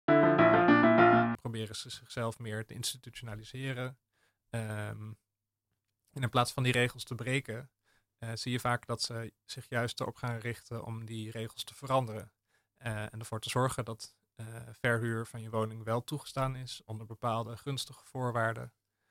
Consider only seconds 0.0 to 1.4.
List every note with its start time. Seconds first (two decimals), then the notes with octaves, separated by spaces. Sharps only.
0.08 D3 E4
0.23 F3
0.38 A#1 E4
0.53 F3 F4
0.68 A#2 D4
0.83 A#2 E4
0.98 A#1 F4
1.13 A#2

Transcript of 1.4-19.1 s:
Proberen ze zichzelf meer te institutionaliseren. Um, en in plaats van die regels te breken, uh, zie je vaak dat ze zich juist erop gaan richten om die regels te veranderen. Uh, en ervoor te zorgen dat uh, verhuur van je woning wel toegestaan is onder bepaalde gunstige voorwaarden.